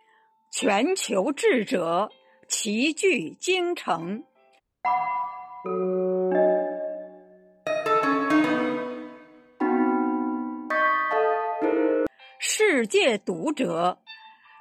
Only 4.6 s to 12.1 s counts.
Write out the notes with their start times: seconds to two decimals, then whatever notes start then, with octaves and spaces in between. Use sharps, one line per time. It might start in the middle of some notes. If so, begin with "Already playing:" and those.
4.85 F#5 B5 D6
5.66 F#3 A4
6.31 D4 D#5
7.67 D#5
7.86 A4
8.03 C#4
8.30 D#4
8.44 B3
9.60 B3 C4 D#4 F#4 G5 B5
10.70 D#5 C#6 D#6 G6 A6 B6
11.11 A4 D#5 F5 A5
11.62 D#4 E4 G#4 A#4 C5